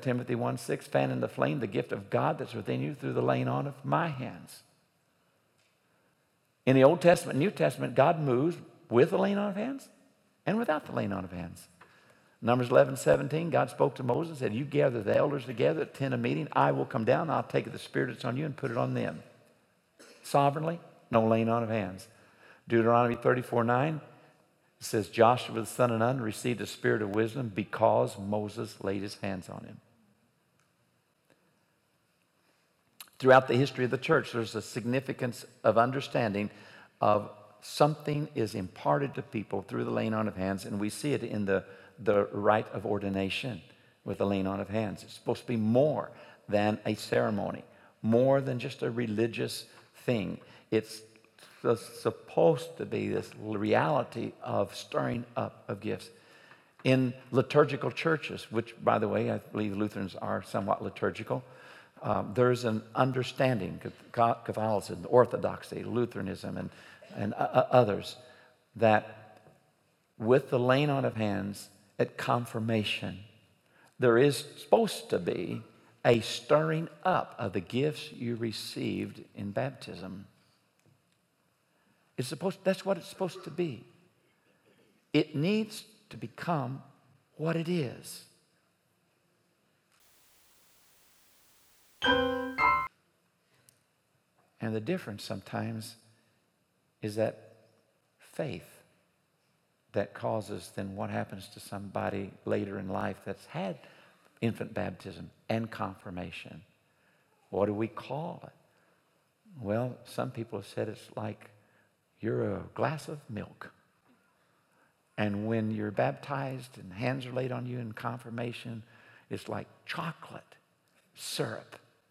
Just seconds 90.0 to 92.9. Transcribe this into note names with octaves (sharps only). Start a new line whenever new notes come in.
C4 B4 G6 F#7 G7
B5 C6 D#6 E6 C7